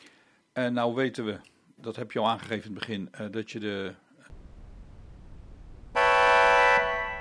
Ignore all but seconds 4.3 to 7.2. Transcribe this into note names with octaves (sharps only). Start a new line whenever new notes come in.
B4 C#5 E5 G5 A5 B5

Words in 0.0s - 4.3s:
En nou weten we, dat heb je al aangegeven in het begin, eh, dat je de